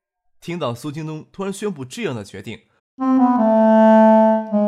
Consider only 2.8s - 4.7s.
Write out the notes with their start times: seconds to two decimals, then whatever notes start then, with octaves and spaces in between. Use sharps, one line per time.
3.00 C4
3.19 B3
3.38 A3
4.51 G#3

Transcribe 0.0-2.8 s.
听到苏京东突然宣布这样的决定，